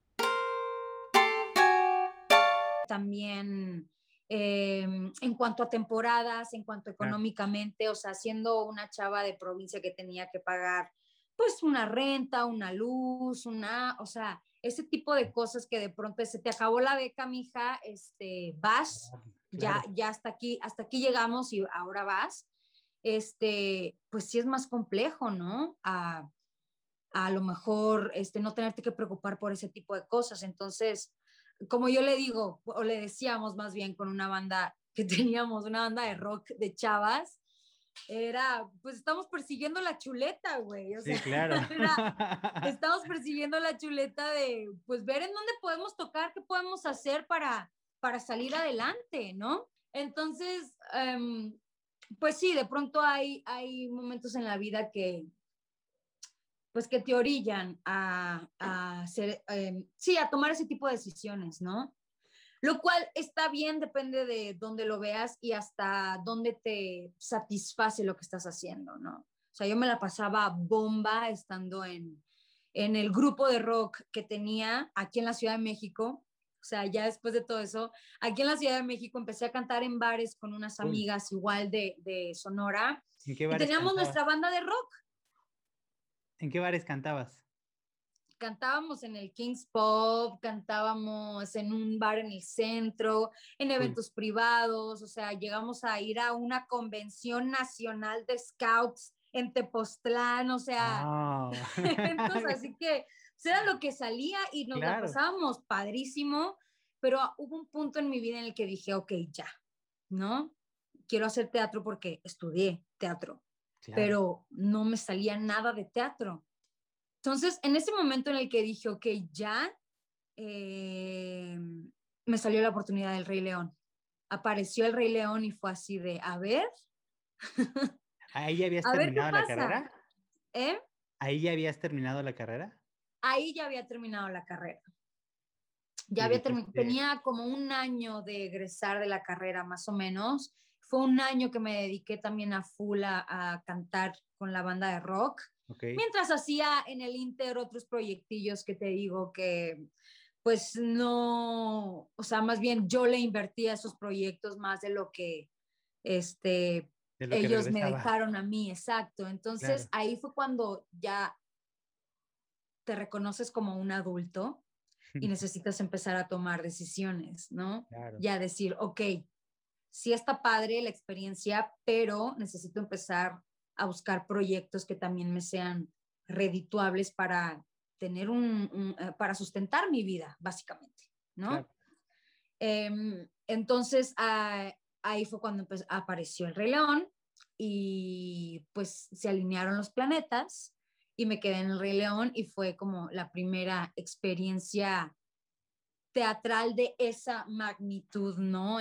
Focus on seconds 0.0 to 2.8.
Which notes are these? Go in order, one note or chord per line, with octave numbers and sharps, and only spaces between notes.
A#4 C5
G4 A4 C6
F#4 G4 G#5
D5 F5 A5 C#6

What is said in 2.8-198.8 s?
también em, en cuanto a temporadas, en cuanto económicamente, o sea, siendo una chava de provincia que tenía que pagar pues una renta, una luz, una, o sea, ese tipo de cosas que de pronto se te acabó la beca, mija, este, vas, ya, ya hasta aquí, hasta aquí llegamos y ahora vas este, pues sí es más complejo, ¿no? A, a lo mejor este, no tenerte que preocupar por ese tipo de cosas. Entonces, como yo le digo, o le decíamos más bien con una banda que teníamos, una banda de rock de chavas, era, pues estamos persiguiendo la chuleta, güey. sí, claro. estamos persiguiendo la chuleta de, pues ver en dónde podemos tocar, qué podemos hacer para, para salir adelante, ¿no? Entonces, um, pues sí, de pronto hay, hay momentos en la vida que, pues que te orillan a, a hacer, em, sí, a tomar ese tipo de decisiones, ¿no? Lo cual está bien, depende de dónde lo veas y hasta dónde te satisface lo que estás haciendo, ¿no? O sea, yo me la pasaba bomba estando en, en el grupo de rock que tenía aquí en la Ciudad de México o sea, ya después de todo eso, aquí en la Ciudad de México empecé a cantar en bares con unas amigas igual de, de Sonora. ¿En qué bares y teníamos nuestra banda de rock. ¿En qué bares cantabas? cantábamos en el King's Pop, cantábamos en un bar en el centro, en eventos privados, o sea, llegamos a ir a una convención nacional de scouts en Tepoztlán, o sea, eventos así que pues, era lo que salía y nos pasábamos padrísimo, pero hubo un punto en mi vida en el que dije, ok, ya, ¿no? Quiero hacer teatro porque estudié teatro, pero no me salía nada de teatro. Entonces, en ese momento en el que dije, ok, ya, eh, me salió la oportunidad del Rey León. Apareció el Rey León y fue así de, a ver. ¿Ahí ya habías terminado la carrera? ¿Eh? ¿Ahí ya habías terminado la carrera? Ahí ya había terminado la carrera. Ya había terminado, tenía como un año de egresar de la carrera, más o menos. Fue un año que me dediqué también a full a cantar con la banda de rock. Mientras hacía en el Inter otros proyectillos que te digo que pues no, o sea, más bien yo le invertí a esos proyectos más de lo que este, ellos me dejaron a mí, exacto. Entonces ahí fue cuando ya te reconoces como un adulto y necesitas empezar a tomar decisiones, ¿no? Ya decir, ok, sí está padre la experiencia, pero necesito empezar a buscar proyectos que también me sean redituables para tener un, eh, para sustentar mi vida, básicamente, ¿no? Em, entonces, ah, ahí fue cuando apareció el Rey León y pues se alinearon los planetas y me quedé en el Rey León y fue como la primera experiencia teatral de esa magnitud, ¿no?